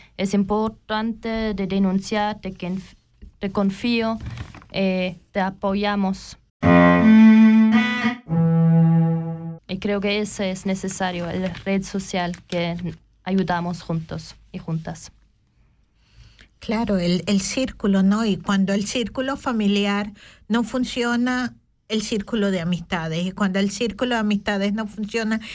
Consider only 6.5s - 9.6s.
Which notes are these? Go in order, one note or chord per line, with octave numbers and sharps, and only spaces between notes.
F2
A3
B3
E3